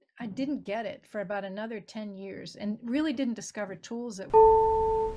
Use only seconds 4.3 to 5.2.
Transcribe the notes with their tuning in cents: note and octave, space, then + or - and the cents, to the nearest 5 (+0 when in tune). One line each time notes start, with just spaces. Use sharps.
A4 +0 A5 +20